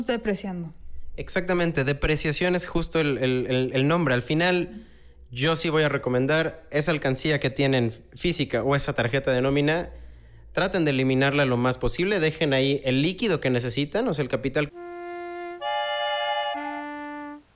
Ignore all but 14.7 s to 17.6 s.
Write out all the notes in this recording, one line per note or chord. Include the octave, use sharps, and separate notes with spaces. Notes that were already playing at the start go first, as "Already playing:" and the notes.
F4
D5 F5 G#5
D4